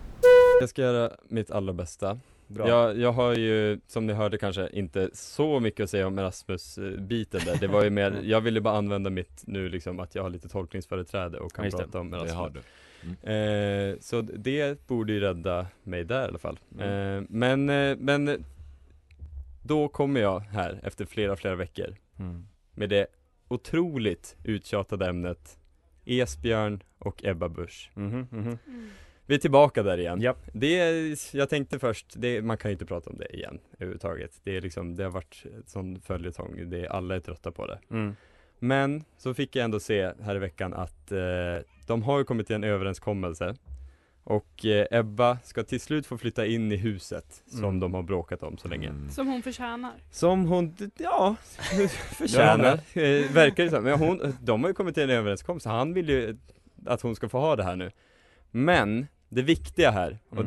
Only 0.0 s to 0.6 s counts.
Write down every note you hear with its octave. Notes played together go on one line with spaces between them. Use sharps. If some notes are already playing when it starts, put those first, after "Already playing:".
B4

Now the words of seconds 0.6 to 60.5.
Jag ska göra mitt allra bästa Bra. jag, jag har ju, som ni hörde kanske, inte så mycket att säga om Erasmus-biten där Det var ju mer, jag ville bara använda mitt nu liksom att jag har lite tolkningsföreträde och kan just det. prata om Det Erasmus har du. Eh, så det borde ju rädda mig där i alla fall. Mm. Eh, men, eh, men då kommer jag här efter flera, flera veckor Mm. med det otroligt uttjatade ämnet Esbjörn och Ebba Busch. Mhm, mhm. Vi är tillbaka där igen. Japp. Det är, jag tänkte först, det, man kan ju inte prata om det igen överhuvudtaget. Det är liksom, det har varit ett sån följetong, det, alla är trötta på det. Mm. Men så fick jag ändå se här i veckan att eh, de har ju kommit till en överenskommelse och eh, Ebba ska till slut få flytta in i huset som Mm. de har bråkat om så länge. Mm. Som hon förtjänar. Som hon, ja, förtjänar, eh, verkar det som. Men hon, de har ju kommit till en överenskommelse, han vill ju att hon ska få ha det här nu. Men, det viktiga här, och Mm.